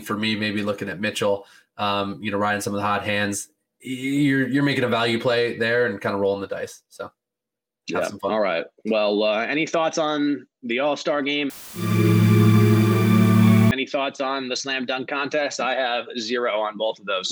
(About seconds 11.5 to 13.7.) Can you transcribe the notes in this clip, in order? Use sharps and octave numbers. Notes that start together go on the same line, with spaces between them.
A2 F3 G#3 D6
D6
A2 F#3 A3
C#6